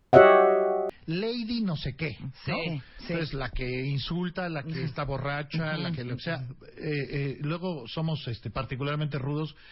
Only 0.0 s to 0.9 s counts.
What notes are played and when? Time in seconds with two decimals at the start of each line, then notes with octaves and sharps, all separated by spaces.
0.13 F#4 G4 C#5 D#5 E5 F#5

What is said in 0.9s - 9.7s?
lady no sé qué, ¿no? Sí, sí. Entonces, la que insulta, la que está borracha, la que, o sea, eh, eh, luego somos este, particularmente rudos